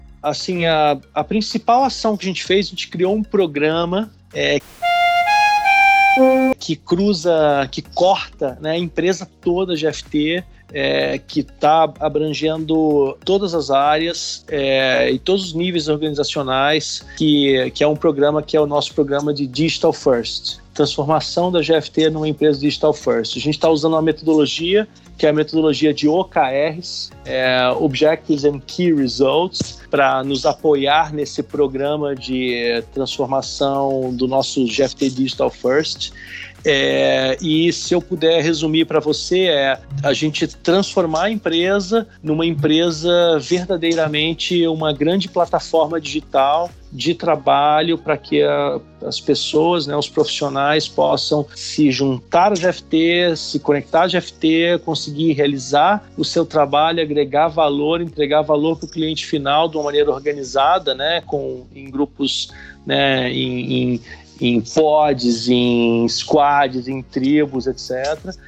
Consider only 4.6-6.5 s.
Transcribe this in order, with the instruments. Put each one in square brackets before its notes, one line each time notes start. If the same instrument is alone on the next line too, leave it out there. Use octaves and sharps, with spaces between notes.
[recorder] F5
G#5
G5
[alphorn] C4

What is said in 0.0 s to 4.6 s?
Assim, a, a principal ação que a gente fez, a gente criou um programa é,